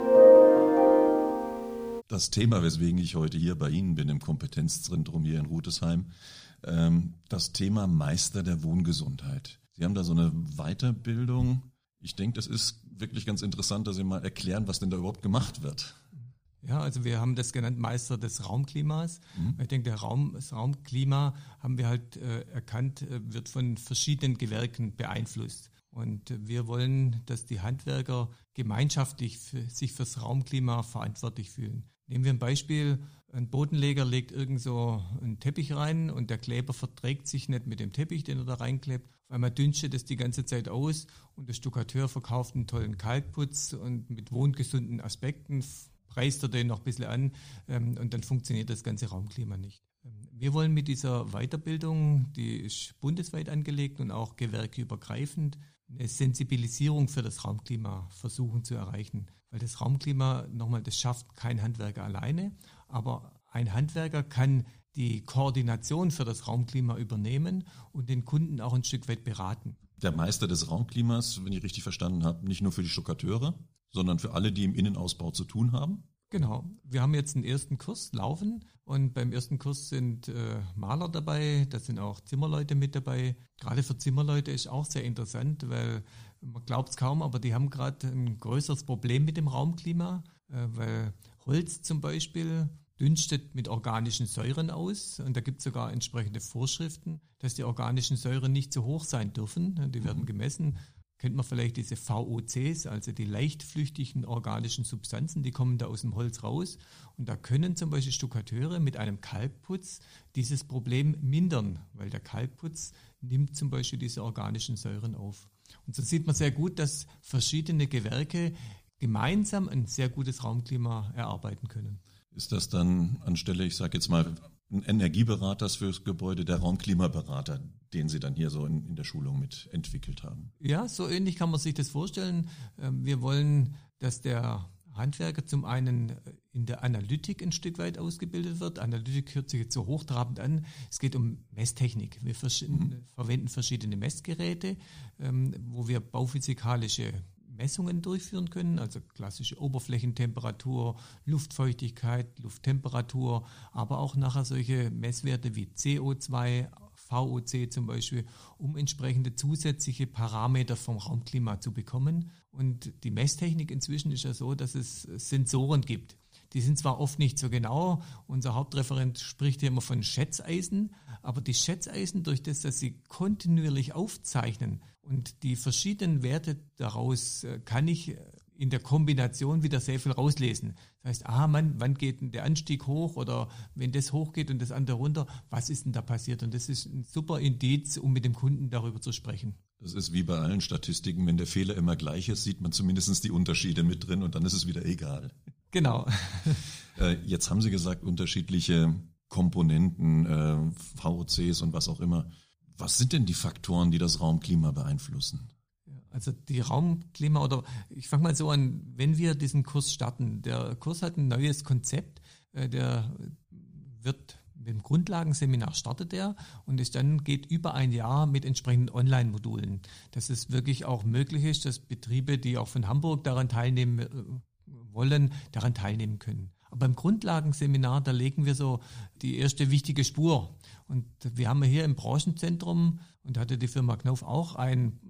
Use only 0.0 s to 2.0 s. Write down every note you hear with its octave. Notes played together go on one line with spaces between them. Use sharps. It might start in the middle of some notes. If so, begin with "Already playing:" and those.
Already playing: A#3 C4 F4 A#4 C5
D#3 D#4 D#5
F4 F5
F3 F4 F5
G4 G5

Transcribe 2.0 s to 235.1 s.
das Thema, weswegen ich heute hier bei Ihnen bin im Kompetenzzentrum hier in Rutesheim. Ähm, das Thema Meister der Wohngesundheit. Sie haben da so eine Weiterbildung. Ich denke, das ist wirklich ganz interessant, dass Sie mal erklären, was denn da überhaupt gemacht wird. Ja, also wir haben das genannt Meister des Raumklimas. Mhm. Ich denke, der Raum, das Raumklima haben wir halt äh, erkannt, äh, wird von verschiedenen Gewerken beeinflusst. Und wir wollen, dass die Handwerker gemeinschaftlich für, sich fürs Raumklima verantwortlich fühlen. Nehmen wir ein Beispiel. Ein Bodenleger legt irgend so einen Teppich rein und der Kleber verträgt sich nicht mit dem Teppich, den er da reinklebt. Auf einmal dünstet es die ganze Zeit aus und der Stuckateur verkauft einen tollen Kalkputz und mit wohngesunden Aspekten preist er den noch ein bisschen an ähm, und dann funktioniert das ganze Raumklima nicht. Ähm, wir wollen mit dieser Weiterbildung, die ist bundesweit angelegt und auch gewerkeübergreifend, eine Sensibilisierung für das Raumklima versuchen zu erreichen. Weil das Raumklima, nochmal, das schafft kein Handwerker alleine, aber ein Handwerker kann die Koordination für das Raumklima übernehmen und den Kunden auch ein Stück weit beraten. Der Meister des Raumklimas, wenn ich richtig verstanden habe, nicht nur für die Stuckateure, sondern für alle, die im Innenausbau zu tun haben? Genau. Wir haben jetzt einen ersten Kurs laufen und beim ersten Kurs sind äh, Maler dabei, da sind auch Zimmerleute mit dabei. Gerade für Zimmerleute ist auch sehr interessant, weil man glaubt es kaum, aber die haben gerade ein größeres Problem mit dem Raumklima, äh, weil Holz zum Beispiel dünstet mit organischen Säuren aus und da gibt es sogar entsprechende Vorschriften, dass die organischen Säuren nicht zu hoch sein dürfen. Die werden mhm. gemessen kennt man vielleicht diese VOCs, also die leichtflüchtigen organischen Substanzen, die kommen da aus dem Holz raus. Und da können zum Beispiel Stuckateure mit einem Kalkputz dieses Problem mindern, weil der Kalkputz nimmt zum Beispiel diese organischen Säuren auf. Und so sieht man sehr gut, dass verschiedene Gewerke gemeinsam ein sehr gutes Raumklima erarbeiten können. Ist das dann anstelle, ich sage jetzt mal, ein Energieberaters fürs Gebäude, der Raumklimaberater, den Sie dann hier so in, in, der Schulung mit entwickelt haben. Ja, so ähnlich kann man sich das vorstellen. Ähm, wir wollen, dass der Handwerker zum einen in der Analytik ein Stück weit ausgebildet wird. Analytik hört sich jetzt so hochtrabend an. Es geht um Messtechnik. Wir mhm. verwenden verschiedene Messgeräte, ähm, wo wir bauphysikalische Messungen durchführen können, also klassische Oberflächentemperatur, Luftfeuchtigkeit, Lufttemperatur, aber auch nachher solche Messwerte wie CO2, VOC zum Beispiel, um entsprechende zusätzliche Parameter vom Raumklima zu bekommen. Und die Messtechnik inzwischen ist ja so, dass es Sensoren gibt. Die sind zwar oft nicht so genau, unser Hauptreferent spricht hier immer von Schätzeisen, aber die Schätzeisen, durch das, dass sie kontinuierlich aufzeichnen und die verschiedenen Werte daraus, äh, kann ich äh, in der Kombination wieder sehr viel rauslesen. Das heißt, ah Mann, wann geht denn der Anstieg hoch oder wenn das hochgeht und das andere runter, was ist denn da passiert? Und das ist ein super Indiz, um mit dem Kunden darüber zu sprechen. Das ist wie bei allen Statistiken, wenn der Fehler immer gleich ist, sieht man zumindest die Unterschiede mit drin und dann ist es wieder egal. Genau. Äh, jetzt haben Sie gesagt, unterschiedliche Komponenten, äh, VOCs und was auch immer. Was sind denn die Faktoren, die das Raumklima beeinflussen? Also die Raumklima oder ich fange mal so an, wenn wir diesen Kurs starten, der Kurs hat ein neues Konzept, äh, der wird mit dem Grundlagenseminar startet er und es dann geht über ein Jahr mit entsprechenden Online-Modulen, dass es wirklich auch möglich ist, dass Betriebe, die auch von Hamburg daran teilnehmen äh, wollen, daran teilnehmen können. Aber beim Grundlagenseminar, da legen wir so die erste wichtige Spur. Und wir haben hier im Branchenzentrum, und hatte die Firma Knauf auch ein